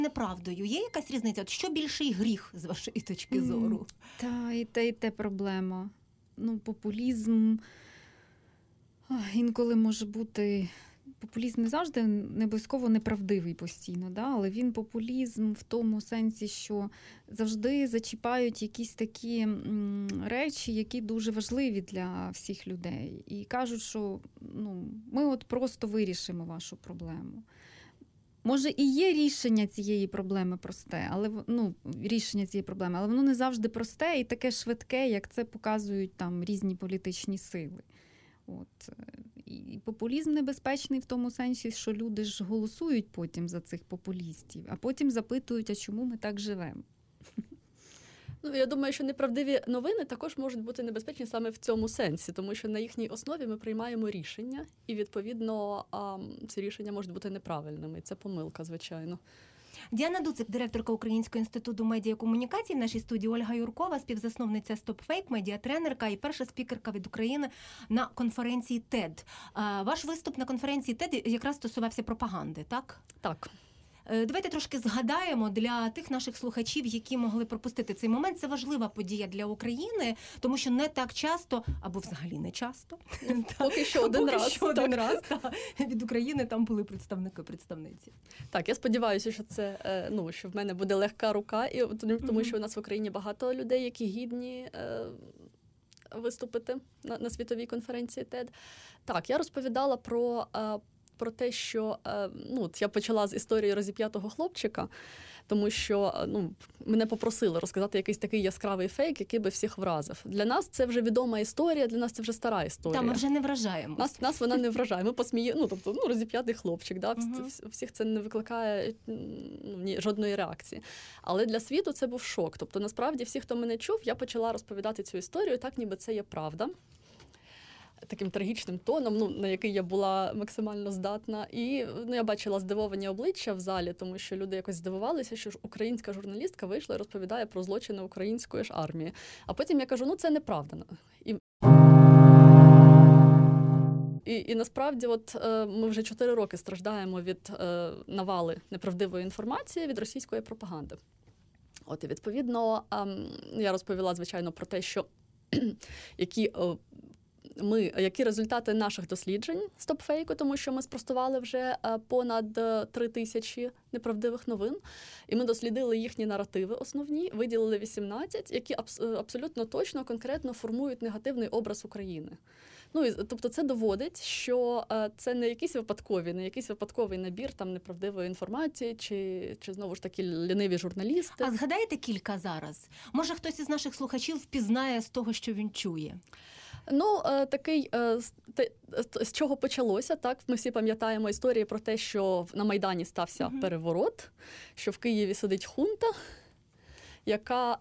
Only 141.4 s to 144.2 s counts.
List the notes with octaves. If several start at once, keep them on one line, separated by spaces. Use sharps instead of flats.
C3 D#3